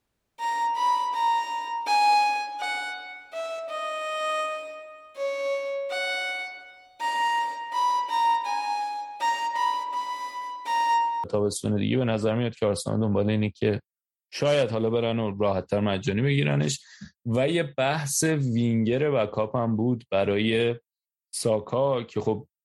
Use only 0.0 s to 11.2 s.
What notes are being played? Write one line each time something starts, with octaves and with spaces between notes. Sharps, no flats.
A#5
B5
A#5
G#5
F#5
E5
D#5
C#5
F#5
A#5
B5
A#5
G#5
A#5
B5
B5
A#5